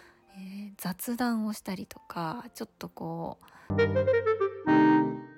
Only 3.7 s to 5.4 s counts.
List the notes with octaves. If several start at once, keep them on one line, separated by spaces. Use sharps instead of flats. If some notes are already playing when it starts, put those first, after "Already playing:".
Already playing: G2 D#3 G3 D4
A#4
C5
C5
A#4
A4
G4
C3 D#3 A3 D4 D#4 G4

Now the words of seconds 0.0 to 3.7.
えー雑談をしたりとかちょっとこう